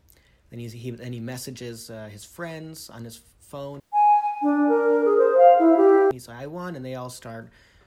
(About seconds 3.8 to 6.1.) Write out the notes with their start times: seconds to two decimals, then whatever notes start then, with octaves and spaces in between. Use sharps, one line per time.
3.93 G#5
4.42 D4
4.68 A#4
5.05 G#4
5.18 C5
5.37 F5
5.59 E4
5.77 G4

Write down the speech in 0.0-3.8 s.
Then he's, he then he messages uh, his friends on his phone.